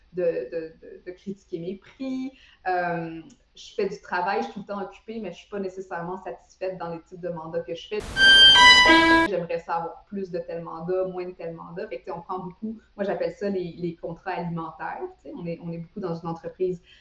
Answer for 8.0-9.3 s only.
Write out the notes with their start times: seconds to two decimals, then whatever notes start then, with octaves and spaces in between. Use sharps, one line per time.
8.17 G6
8.57 B5
8.87 E4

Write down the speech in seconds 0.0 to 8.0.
de, critiquer mes prix. Euh, je fais du travail, je suis tout le temps occupée, mais je ne suis pas nécessairement satisfaite dans les types de mandats que je fais.